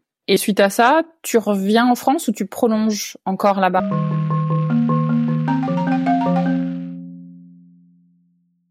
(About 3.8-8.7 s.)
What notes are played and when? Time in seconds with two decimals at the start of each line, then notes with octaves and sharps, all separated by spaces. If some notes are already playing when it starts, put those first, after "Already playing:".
Already playing: G3
3.91 D#3
4.12 D#3
4.31 D#3
4.50 D#3
4.70 A#3
4.89 D#3
5.09 A#3
5.28 D#3
5.48 C4 A#5
5.63 G5
5.68 F3
5.77 A#5
5.87 C4 G5
6.06 C4 F5
6.21 A#5
6.26 F3
6.36 G5
6.46 C4